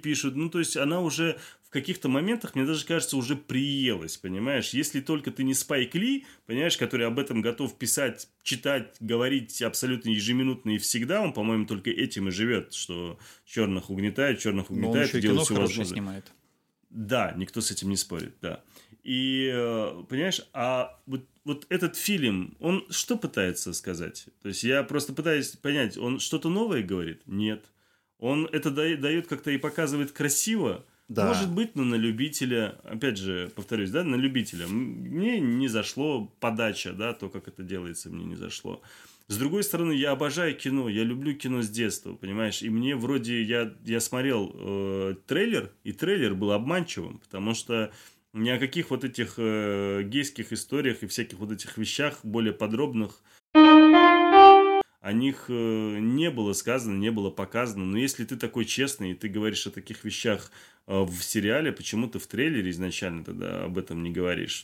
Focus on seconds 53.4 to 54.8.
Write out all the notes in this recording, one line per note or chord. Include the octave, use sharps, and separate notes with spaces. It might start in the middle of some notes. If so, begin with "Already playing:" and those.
D#4
F4
G4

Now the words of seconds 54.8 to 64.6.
о них э, не было сказано, не было показано. Но если ты такой честный, и ты говоришь о таких вещах э, в сериале, почему ты в трейлере изначально тогда об этом не говоришь?